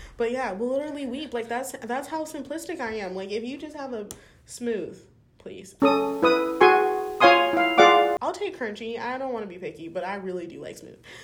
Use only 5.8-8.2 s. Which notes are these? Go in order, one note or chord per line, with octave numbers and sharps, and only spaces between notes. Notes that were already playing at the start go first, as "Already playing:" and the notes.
C#4 A4 D#6
E4 B4 D#6
F#4 G#4 G#5 C6 C#6
F4 C#5 F5 G#5 C6 D#6
E4 F5
F4 G#4 D5 F5 F#5 D6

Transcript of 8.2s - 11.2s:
I'll take crunchy. I don't want to be picky, but I really do like smooth.